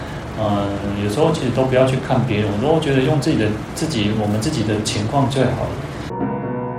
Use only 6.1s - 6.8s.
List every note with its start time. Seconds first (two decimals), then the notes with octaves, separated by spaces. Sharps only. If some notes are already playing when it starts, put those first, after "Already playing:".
Already playing: C#2 B2 F#3 A#3
6.20 C#2
6.43 B2